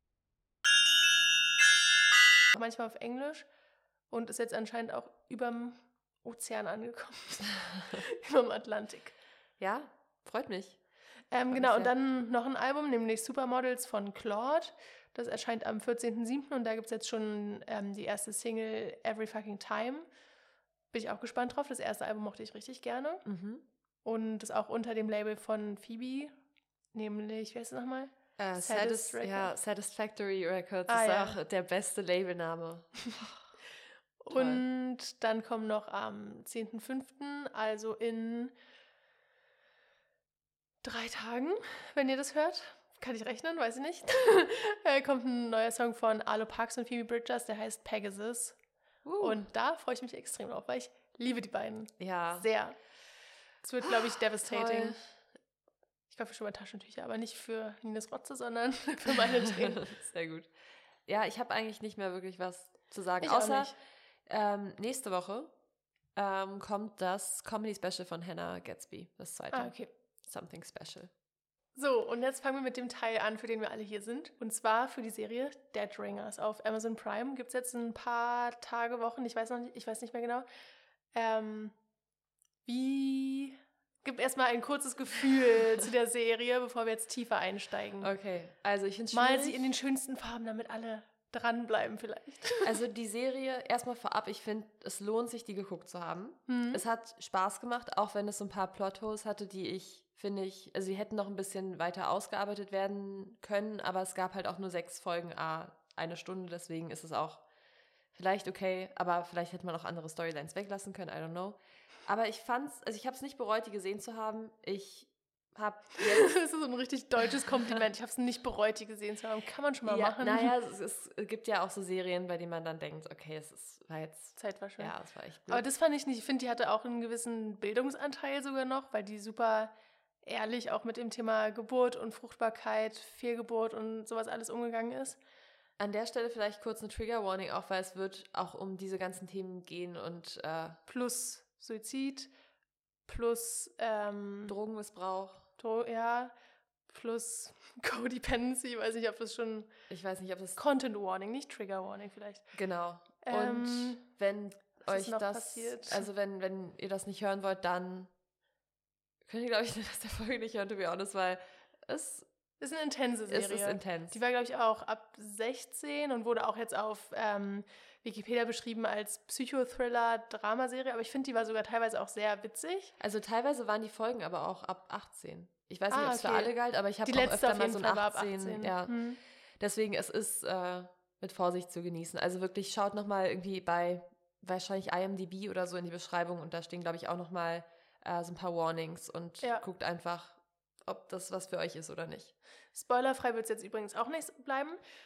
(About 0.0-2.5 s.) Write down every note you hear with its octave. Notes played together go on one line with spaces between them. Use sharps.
F6 F#6 G#6 F7
F#7
E7
F6 F#6 G#6 A6 C7 E7
D#6 F#6 B6 F7 F#7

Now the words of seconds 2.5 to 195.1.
auch manchmal auf Englisch und ist jetzt anscheinend auch überm Ozean angekommen. Über dem Atlantik. Ja, freut mich. Ähm, genau, und dann noch ein Album, nämlich Supermodels von Claude. Das erscheint am 14.07. und da gibt es jetzt schon ähm, die erste Single Every Fucking Time. Bin ich auch gespannt drauf. Das erste Album mochte ich richtig gerne. Mhm. Und das auch unter dem Label von Phoebe, nämlich, wie heißt es nochmal? Uh, Satis ja, Satisfactory Records ah, ist ja. auch der beste Labelname. Und dann kommen noch am 10.05., also in drei Tagen, wenn ihr das hört, kann ich rechnen, weiß ich nicht, äh, kommt ein neuer Song von Arlo Parks und Phoebe Bridgers, der heißt Pegasus. Uh. Und da freue ich mich extrem drauf, weil ich liebe die beiden ja. sehr. Es wird, glaube ich, devastating. Toll. Ich kaufe schon mal Taschentücher, aber nicht für Nines Rotze, sondern für meine Tränen. Sehr gut. Ja, ich habe eigentlich nicht mehr wirklich was zu sagen, Ich außer ähm, nächste Woche ähm, kommt das Comedy Special von Hannah Gatsby, das zweite. Ah, okay. Something Special. So, und jetzt fangen wir mit dem Teil an, für den wir alle hier sind. Und zwar für die Serie Dead Ringers auf Amazon Prime. Gibt es jetzt ein paar Tage, Wochen, ich weiß noch nicht, ich weiß nicht mehr genau. Ähm, wie. Gib erstmal ein kurzes Gefühl zu der Serie, bevor wir jetzt tiefer einsteigen. Okay, also ich finde es Mal sie in den schönsten Farben, damit alle dranbleiben vielleicht. Also die Serie, erstmal vorab, ich finde, es lohnt sich, die geguckt zu haben. Mhm. Es hat Spaß gemacht, auch wenn es so ein paar Plotholes hatte, die ich, finde ich, also sie hätten noch ein bisschen weiter ausgearbeitet werden können, aber es gab halt auch nur sechs Folgen, a eine Stunde, deswegen ist es auch vielleicht okay, aber vielleicht hätte man auch andere Storylines weglassen können, I don't know. Aber ich fand's, also ich habe es nicht bereut, die gesehen zu haben. Ich habe jetzt Das ist so ein richtig deutsches Kompliment. Ich habe es nicht bereut, die gesehen zu haben. Kann man schon mal ja, machen. Naja, es, es gibt ja auch so Serien, bei denen man dann denkt, okay, es ist, war jetzt, Zeitverschwendung. ja, es war echt blöd. Aber das fand ich nicht. Ich finde, die hatte auch einen gewissen Bildungsanteil sogar noch, weil die super ehrlich auch mit dem Thema Geburt und Fruchtbarkeit, Fehlgeburt und sowas alles umgegangen ist. An der Stelle vielleicht kurz eine Trigger Warning, auch weil es wird auch um diese ganzen Themen gehen und äh, Plus Suizid, plus ähm, Drogenmissbrauch. Ja, plus Codependency. Weiß nicht, ob das schon Ich weiß nicht, ob das Content Warning, nicht Trigger Warning vielleicht. genau. Ähm, und wenn euch noch das, passiert? also wenn wenn ihr das nicht hören wollt, dann könnt ihr glaube ich das der Folge nicht hören, to be honest, weil es, Ist eine intense Serie. es ist intens. Die war, glaube ich, auch ab 16 und wurde auch jetzt auf ähm, Wikipedia beschrieben als Psychothriller-Dramaserie. Aber ich finde, die war sogar teilweise auch sehr witzig. Also teilweise waren die Folgen aber auch ab 18. Ich weiß nicht, Ah, ob es für okay. alle galt, aber ich habe auch öfter mal so ein Fall war ab 18. 18. Ja. Hm. Deswegen, es ist äh, mit Vorsicht zu genießen. Also wirklich, schaut nochmal irgendwie bei wahrscheinlich IMDb oder so in die Beschreibung und da stehen, glaube ich, auch nochmal äh, so ein paar Warnings und Ja. guckt einfach, ob das was für euch ist oder nicht. Spoilerfrei wird es jetzt übrigens auch nicht bleiben.